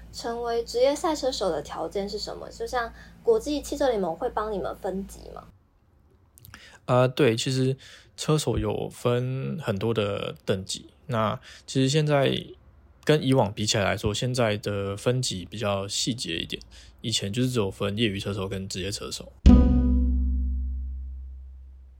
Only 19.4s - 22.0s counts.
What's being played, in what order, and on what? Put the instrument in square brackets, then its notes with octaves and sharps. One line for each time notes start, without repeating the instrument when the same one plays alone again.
[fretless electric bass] C2 B3